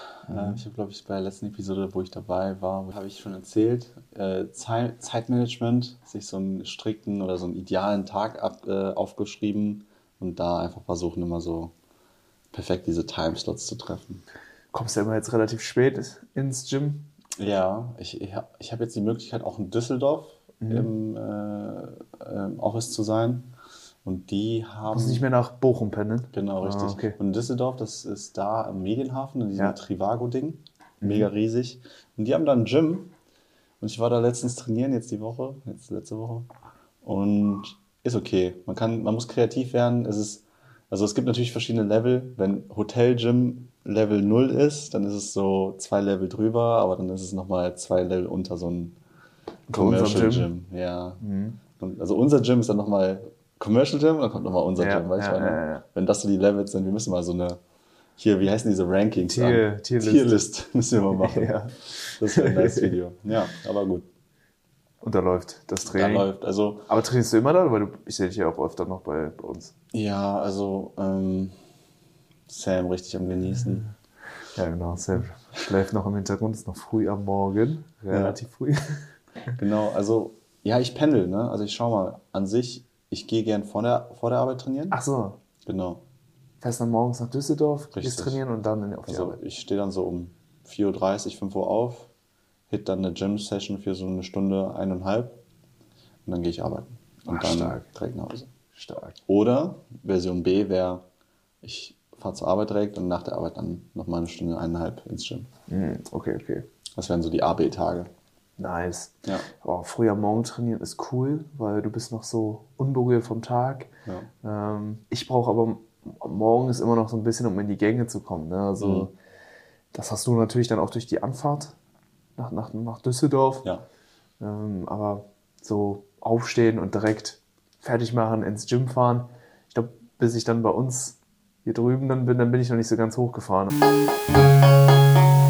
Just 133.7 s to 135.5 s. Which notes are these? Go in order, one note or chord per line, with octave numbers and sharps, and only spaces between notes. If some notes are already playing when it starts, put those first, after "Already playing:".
Already playing: D3
G#4
G#4
D3
C#3 G#4
C#4
G#4
F#3